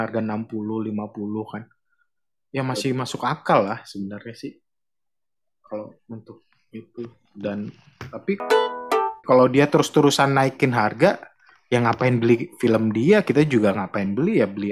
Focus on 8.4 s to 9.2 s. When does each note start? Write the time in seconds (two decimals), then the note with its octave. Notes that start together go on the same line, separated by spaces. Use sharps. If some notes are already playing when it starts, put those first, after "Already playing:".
Already playing: E3 G#3 B3
8.50 A4 B4
8.92 G4 A4